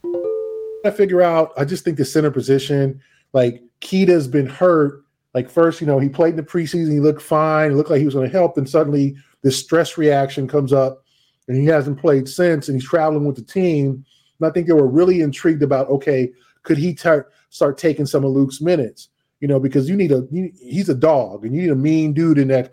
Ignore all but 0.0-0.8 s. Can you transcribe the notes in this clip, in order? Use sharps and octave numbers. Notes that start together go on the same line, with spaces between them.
F4
C5
A4